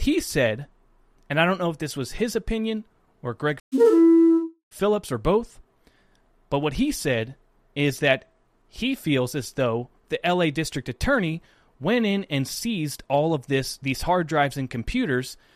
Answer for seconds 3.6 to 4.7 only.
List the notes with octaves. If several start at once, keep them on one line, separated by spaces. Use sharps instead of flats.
C4
A#4
A4
E4